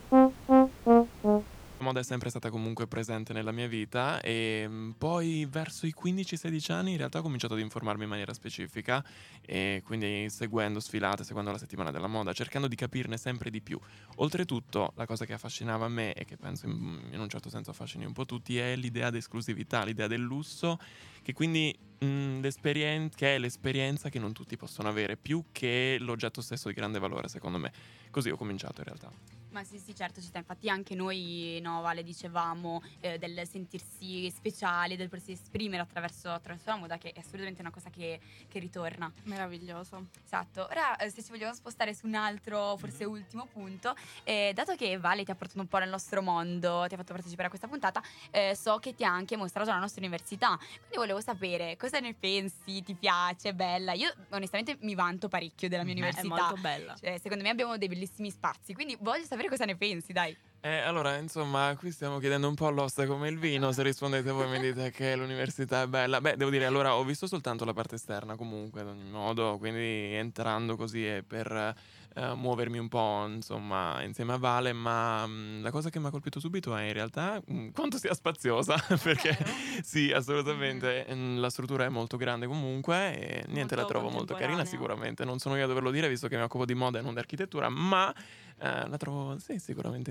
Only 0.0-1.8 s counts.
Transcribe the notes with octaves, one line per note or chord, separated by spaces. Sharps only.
C4
C4
A#3
G#3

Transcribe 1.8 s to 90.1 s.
moda è sempre stata comunque presente nella mia vita e mm, poi verso i 15-16 anni in realtà ho cominciato ad informarmi in maniera specifica e quindi seguendo sfilate, seguendo la settimana della moda, cercando di capirne sempre di più. Oltretutto la cosa che affascinava me e che penso in, un certo senso affascini un po' tutti è l'idea di esclusività, l'idea del lusso che quindi mm, che è l'esperienza che non tutti possono avere più che l'oggetto stesso di grande valore secondo me. Così ho cominciato in realtà. Ma sì, sì, certo, ci sta. Infatti anche noi, no, Vale, dicevamo eh, del sentirsi speciali, del potersi esprimere attraverso, attraverso la moda, che è assolutamente una cosa che, che ritorna. Meraviglioso. Esatto. Ora, eh, se ci vogliamo spostare su un altro, forse ultimo punto, eh, dato che Vale ti ha portato un po' nel nostro mondo, ti ha fatto partecipare a questa puntata, eh, so che ti ha anche mostrato la nostra università. Quindi volevo sapere cosa ne pensi, ti piace, è bella. Io onestamente mi vanto parecchio della mia È università. molto bella. Cioè, secondo me abbiamo dei bellissimi spazi, quindi voglio sapere cosa ne pensi, dai. Eh, allora, insomma, qui stiamo chiedendo un po' all'osta come il vino. Se rispondete voi mi dite che l'università è bella. Beh, devo dire, allora, ho visto soltanto la parte esterna comunque, ad ogni modo, quindi entrando così e per eh, muovermi un po', insomma, insieme a Vale, ma mh, la cosa che mi ha colpito subito è in realtà mh, quanto sia spaziosa, perché sì, assolutamente, mh, la struttura è molto grande comunque e niente, la Molto trovo molto carina sicuramente. Non sono io a doverlo dire, visto che mi occupo di moda e non di architettura, ma eh, la trovo, sì, sicuramente